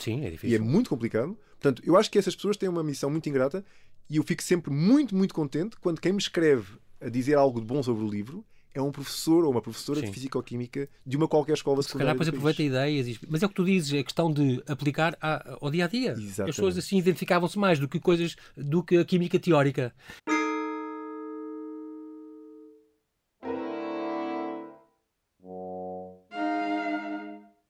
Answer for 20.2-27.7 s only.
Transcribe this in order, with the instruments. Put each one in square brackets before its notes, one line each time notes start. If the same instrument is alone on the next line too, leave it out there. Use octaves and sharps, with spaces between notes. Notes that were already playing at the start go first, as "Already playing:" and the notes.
[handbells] D#4 A4 D#6 G#6 C7
[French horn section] D3 A3 E4 [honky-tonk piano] C4 A#4 B4
[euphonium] F#2
[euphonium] G#3 [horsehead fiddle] D#4 F5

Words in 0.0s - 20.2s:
Sim, é E é difícil. muito complicado. Portanto, eu acho que essas pessoas têm uma missão muito ingrata e eu fico sempre muito, muito contente quando quem me escreve a dizer algo de bom sobre o livro é um professor ou uma professora Sim. de Física-Química de uma qualquer escola Se calhar secundária. depois do país. aproveita ideias, e- mas é o que tu dizes, é questão de aplicar a- ao dia a dia. Exatamente. As pessoas assim identificavam-se mais do que coisas do que a química teórica.